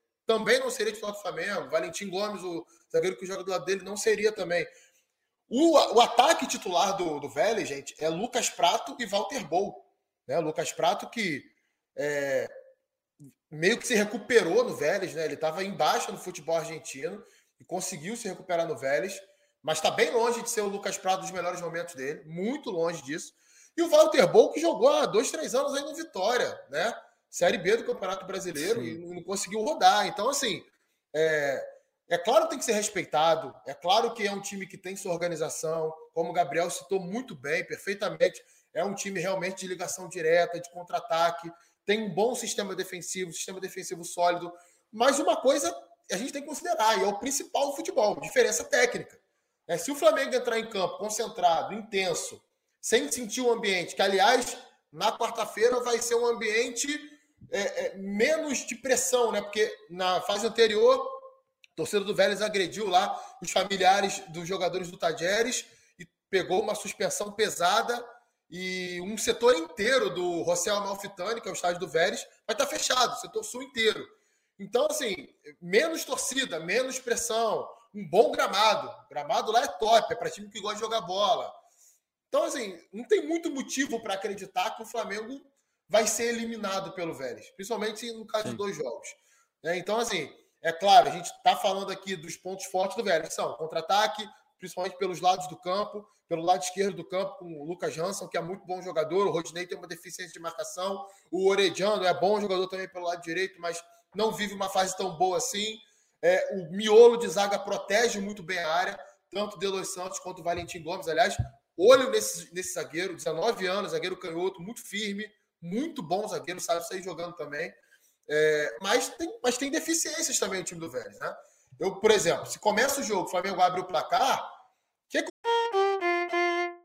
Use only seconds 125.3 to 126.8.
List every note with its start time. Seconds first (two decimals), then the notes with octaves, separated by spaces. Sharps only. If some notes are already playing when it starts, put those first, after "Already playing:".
125.46 A#4
125.74 G4
126.02 F4
126.30 F4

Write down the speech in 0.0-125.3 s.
também não seria titular do Flamengo. Valentim Gomes, o zagueiro que joga do lado dele, não seria também. O, o ataque titular do, do Vélez, gente, é Lucas Prato e Walter Bol. Né? Lucas Prato que é, meio que se recuperou no Vélez, né? Ele estava embaixo no futebol argentino e conseguiu se recuperar no Vélez, mas está bem longe de ser o Lucas Prato dos melhores momentos dele, muito longe disso. E o Walter Bol, que jogou há dois, três anos aí no Vitória, né? Série B do Campeonato Brasileiro Sim. e não conseguiu rodar. Então, assim, é, é claro que tem que ser respeitado, é claro que é um time que tem sua organização, como o Gabriel citou muito bem, perfeitamente. É um time realmente de ligação direta, de contra-ataque, tem um bom sistema defensivo, sistema defensivo sólido. Mas uma coisa a gente tem que considerar, e é o principal do futebol, diferença técnica. É, se o Flamengo entrar em campo concentrado, intenso, sem sentir o ambiente, que aliás, na quarta-feira vai ser um ambiente é, é, menos de pressão, né? Porque na fase anterior, a torcida do Vélez agrediu lá os familiares dos jogadores do Tajeres e pegou uma suspensão pesada e um setor inteiro do Rossel Malfitani, que é o estádio do Vélez, vai estar fechado, o setor sul inteiro. Então, assim, menos torcida, menos pressão, um bom gramado. Gramado lá é top, é para time que gosta de jogar bola. Então, assim, não tem muito motivo para acreditar que o Flamengo vai ser eliminado pelo Vélez, principalmente no caso Sim. de dois jogos. É, então, assim, é claro, a gente está falando aqui dos pontos fortes do Vélez, que são contra-ataque, principalmente pelos lados do campo, pelo lado esquerdo do campo, com o Lucas Jansson, que é muito bom jogador, o Rodney tem uma deficiência de marcação, o Orediano é bom jogador também pelo lado direito, mas não vive uma fase tão boa assim. É, o miolo de zaga protege muito bem a área, tanto o Delois Santos quanto o Valentim Gomes. Aliás, olho nesse, nesse zagueiro, 19 anos, zagueiro canhoto, muito firme, muito bom zagueiro, sabe sair jogando também. É, mas, tem, mas tem deficiências também o time do Vélez, né? Eu, por exemplo, se começa o jogo, o Flamengo abre o placar, o que, que